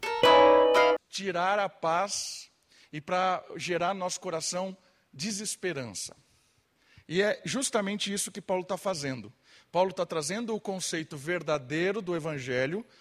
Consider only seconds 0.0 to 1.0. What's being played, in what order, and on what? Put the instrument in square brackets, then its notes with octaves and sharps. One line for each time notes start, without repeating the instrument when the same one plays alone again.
[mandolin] A4 A#4
[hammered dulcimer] C#4 D#4 D5 [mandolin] E4 C#5 [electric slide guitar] B4
[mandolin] E4 D#5 F5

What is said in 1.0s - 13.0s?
tirar a paz e para gerar no nosso coração desesperança. E é justamente isso que Paulo está fazendo. Paulo está trazendo o conceito verdadeiro do Evangelho,